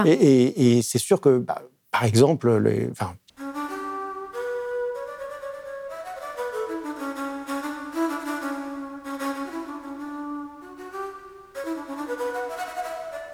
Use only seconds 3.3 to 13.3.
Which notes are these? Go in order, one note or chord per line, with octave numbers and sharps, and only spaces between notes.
C#4
D4
G4
B4
C#5
D5
C#5
D5
C#5
D5
C#5
E5
F#5
C#5
D5
B4
A4
E4
D4
D4
C#4
C#4
C#4
D4
E4
D4
E4
D4
C#4
C#4
C#4
C#4
F#4
E4
D4
C#4
D4
F#4
F#4
G4
C#5
E4
D4
C#4
D4
B4
B4
F#5
E5
F#5
E5
F#5
E5
D5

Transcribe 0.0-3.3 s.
Et, c'est sûr que, bah, par exemple, il